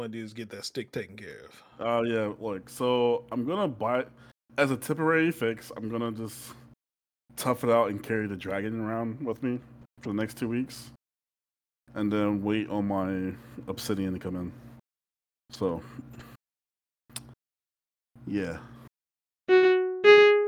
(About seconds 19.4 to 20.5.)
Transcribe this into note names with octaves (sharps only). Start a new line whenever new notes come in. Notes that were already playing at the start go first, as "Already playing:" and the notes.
F#4
G#4